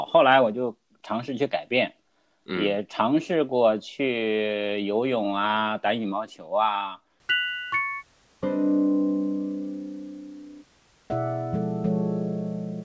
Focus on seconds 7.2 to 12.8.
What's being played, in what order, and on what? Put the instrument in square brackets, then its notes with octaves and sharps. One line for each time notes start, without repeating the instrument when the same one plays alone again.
[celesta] F#6 B6 F7 F#7
C#6 A6 C#7
[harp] G3 C4 D4 B4 C5 D#5
[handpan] B2 E4 G#4 D5 E5 F#5
F3 G#3 A4
F3 G#3 A4 C#5